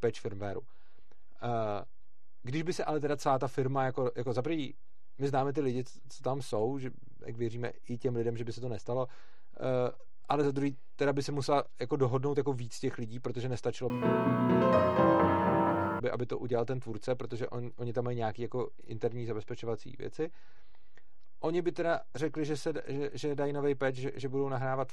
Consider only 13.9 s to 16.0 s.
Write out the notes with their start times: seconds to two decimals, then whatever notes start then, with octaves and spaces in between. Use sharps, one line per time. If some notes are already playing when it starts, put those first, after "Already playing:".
Already playing: B2 B4
14.02 F#3 A3
14.26 B2
14.49 F#3 A3
14.62 C5
14.73 F#2 D#5
14.96 E3 G3 C5
15.20 F#2
15.43 E3 G3
15.67 G2